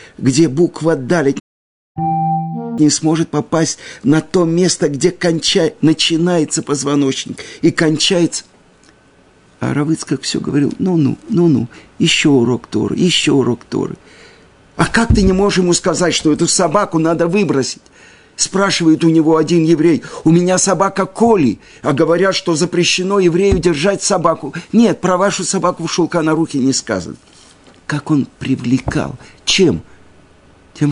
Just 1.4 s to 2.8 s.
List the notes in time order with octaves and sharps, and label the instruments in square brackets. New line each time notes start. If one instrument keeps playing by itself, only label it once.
[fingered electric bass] E3 [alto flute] G5
[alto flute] A#3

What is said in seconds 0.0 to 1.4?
где буква «далит»